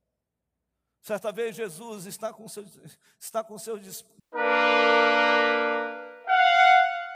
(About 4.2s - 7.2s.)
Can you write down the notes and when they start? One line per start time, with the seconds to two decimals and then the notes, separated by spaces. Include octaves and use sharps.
4.34 A#3 D4 A#4 B4
6.27 F5 F#5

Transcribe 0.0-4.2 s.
Certa vez Jesus está com seus, está com seus,